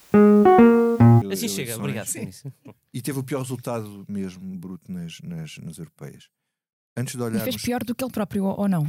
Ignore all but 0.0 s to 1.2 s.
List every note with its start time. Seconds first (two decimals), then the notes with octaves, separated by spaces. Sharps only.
0.14 G#3
0.45 F#4
0.58 A#3
1.00 A#2